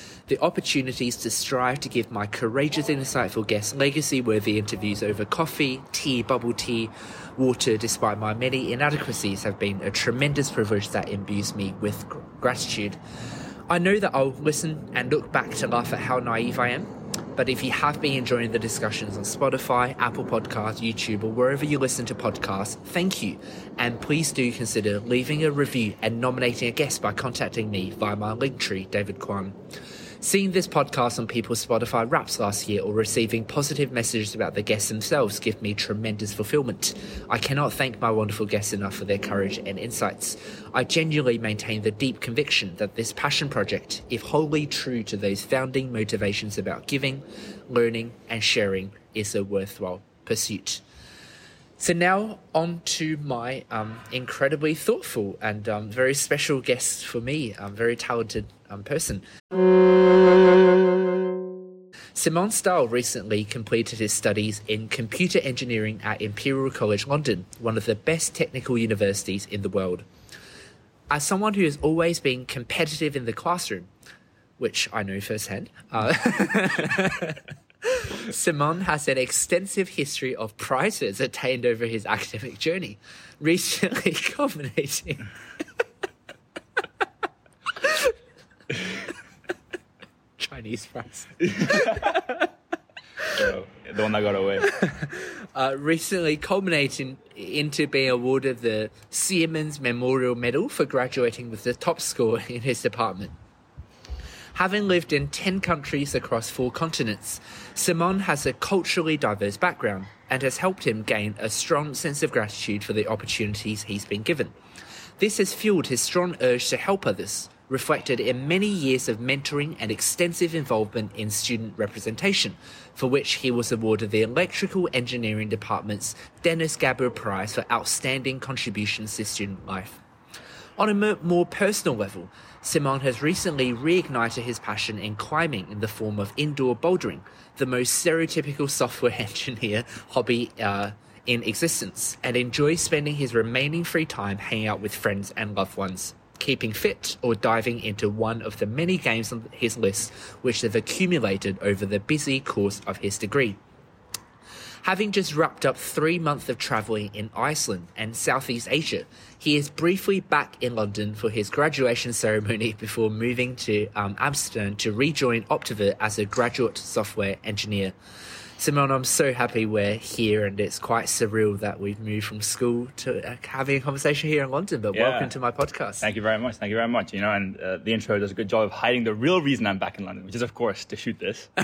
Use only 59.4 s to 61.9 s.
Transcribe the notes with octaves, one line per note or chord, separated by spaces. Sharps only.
F#3 C5